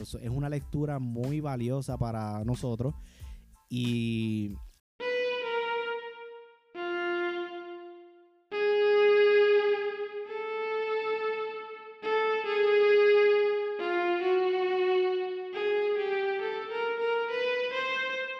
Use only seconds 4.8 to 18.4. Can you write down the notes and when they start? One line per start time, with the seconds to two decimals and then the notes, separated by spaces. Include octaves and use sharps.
5.00 B4
5.44 A#4
6.75 F4
8.52 G#4
10.27 A4
12.03 A4
12.46 G#4
13.79 F4
14.22 F#4
15.54 G#4
15.98 G4
16.42 A4
16.72 A#4
17.01 A#4
17.31 B4
17.74 C5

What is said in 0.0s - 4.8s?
Es una lectura muy valiosa para nosotros. Y